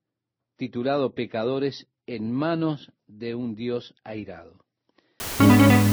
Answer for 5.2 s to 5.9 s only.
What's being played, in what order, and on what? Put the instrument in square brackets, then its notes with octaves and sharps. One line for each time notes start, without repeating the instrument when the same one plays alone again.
[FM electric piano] G#2 G#3 D4 [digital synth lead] C#4
[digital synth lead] B3
C#4
B3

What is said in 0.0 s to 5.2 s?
titulado Pecadores en manos de un Dios airado.